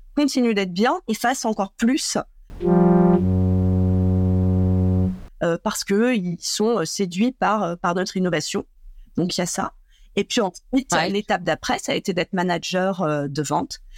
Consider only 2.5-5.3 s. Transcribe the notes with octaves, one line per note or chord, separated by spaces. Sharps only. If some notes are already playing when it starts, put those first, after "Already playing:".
F3 G3
F#2